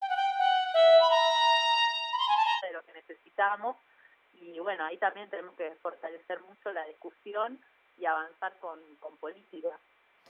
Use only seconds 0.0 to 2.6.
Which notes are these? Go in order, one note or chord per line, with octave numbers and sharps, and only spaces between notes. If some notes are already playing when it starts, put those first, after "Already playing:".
G5
F#5
G5
F#5
E5
B5
A#5
B5
C6
G#5
A5
A#5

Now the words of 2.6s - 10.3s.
de lo que necesitamos y bueno, ahí también tenemos que fortalecer mucho la discusión y avanzar con, con políticas.